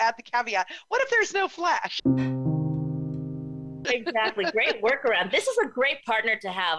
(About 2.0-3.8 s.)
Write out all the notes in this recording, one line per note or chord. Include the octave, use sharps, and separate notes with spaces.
C3
D#3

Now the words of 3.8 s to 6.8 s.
exactly. Great workaround. This is a great partner to have.